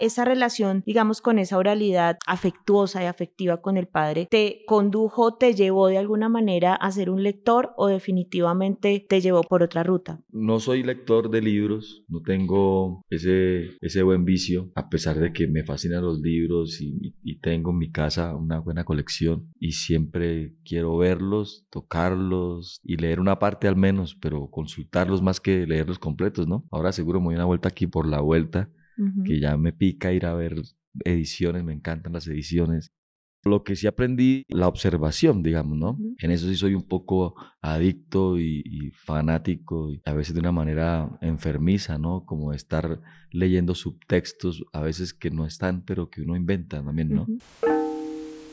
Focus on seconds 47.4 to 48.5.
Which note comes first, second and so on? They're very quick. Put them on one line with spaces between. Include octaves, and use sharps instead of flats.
A#4 D#4 C#4